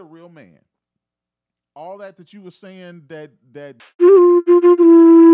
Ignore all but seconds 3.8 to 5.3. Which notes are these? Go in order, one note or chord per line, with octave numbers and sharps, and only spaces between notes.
F4
G4
F4
F4
F4
F4
E4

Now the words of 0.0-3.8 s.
real man, all that that you were saying that that